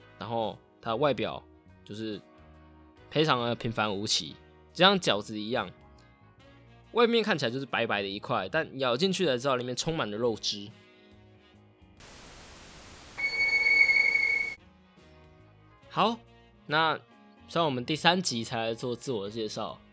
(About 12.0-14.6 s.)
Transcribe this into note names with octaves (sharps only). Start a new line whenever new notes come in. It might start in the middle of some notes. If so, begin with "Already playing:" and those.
C#7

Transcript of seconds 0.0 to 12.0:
然后它外表就是非常的平凡无奇，就像饺子一样，外面看起来就是白白的一块，但咬进去才知道里面充满了肉汁。